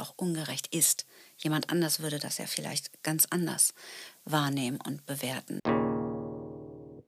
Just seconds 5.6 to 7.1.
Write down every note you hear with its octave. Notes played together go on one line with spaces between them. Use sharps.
D#2 A#2 C#3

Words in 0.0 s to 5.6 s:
auch ungerecht ist. Jemand anders würde das ja vielleicht ganz anders wahrnehmen und bewerten.